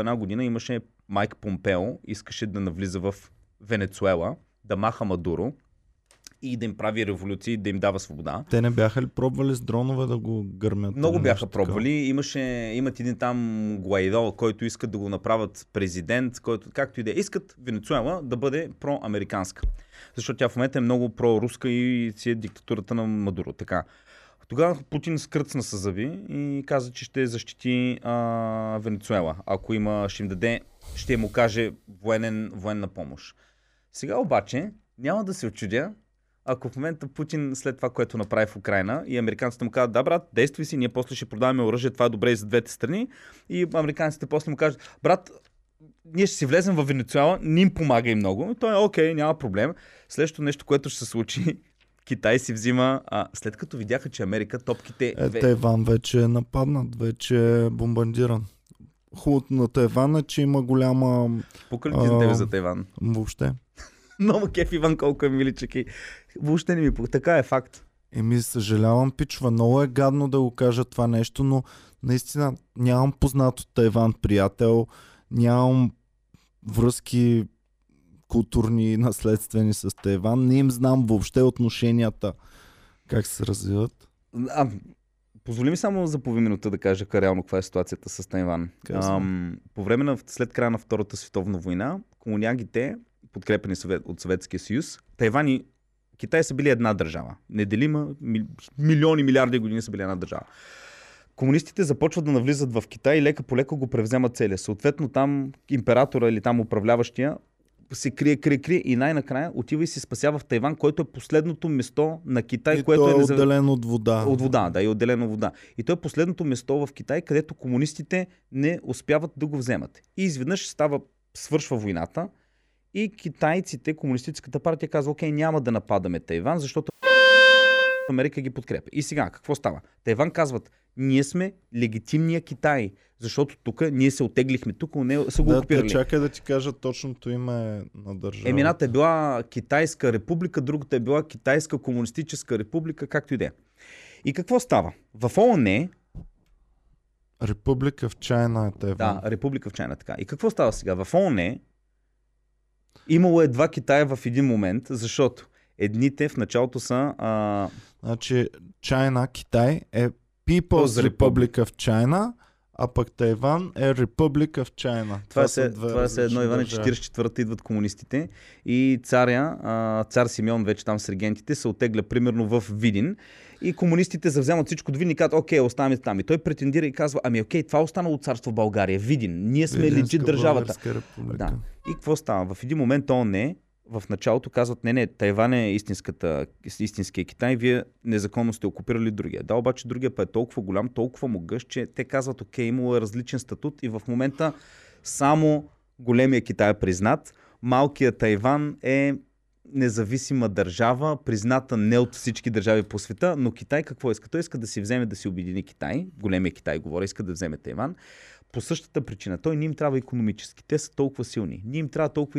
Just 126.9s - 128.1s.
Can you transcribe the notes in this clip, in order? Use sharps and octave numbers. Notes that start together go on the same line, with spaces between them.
C5